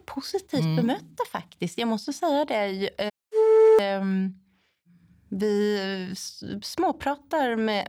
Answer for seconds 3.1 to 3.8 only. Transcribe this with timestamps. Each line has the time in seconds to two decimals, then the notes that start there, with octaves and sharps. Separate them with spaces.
3.34 A4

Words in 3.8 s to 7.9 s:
Um, vi småpratar med,